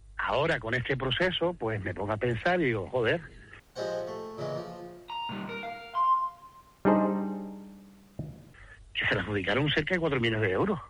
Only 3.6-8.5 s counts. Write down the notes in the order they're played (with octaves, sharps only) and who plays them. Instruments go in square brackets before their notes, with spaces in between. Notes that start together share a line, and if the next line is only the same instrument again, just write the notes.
[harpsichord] F3 G3 G#3 C4 C5 F#5
A3
A#2 C#3 E3 G#3
F3
[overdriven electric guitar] A#5
A#2 G3
A#4
F5
C6
[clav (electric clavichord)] G3 D4 D#4 G#4 C5 D#5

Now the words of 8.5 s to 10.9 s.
que se le adjudicaron cerca de 4 millones de euros.